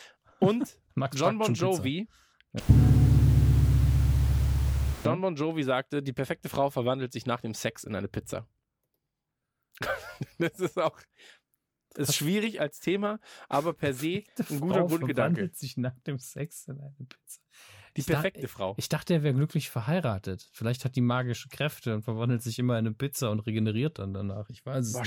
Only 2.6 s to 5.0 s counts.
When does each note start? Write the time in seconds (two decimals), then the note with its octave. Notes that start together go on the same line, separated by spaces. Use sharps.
2.69 C#2 G#2 B2 D3